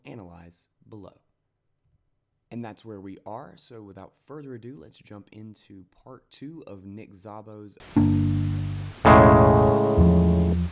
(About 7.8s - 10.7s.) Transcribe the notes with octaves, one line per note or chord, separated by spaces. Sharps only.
G1 A#3 D4
E1 A1 A2 C#3 G#3
E2 F3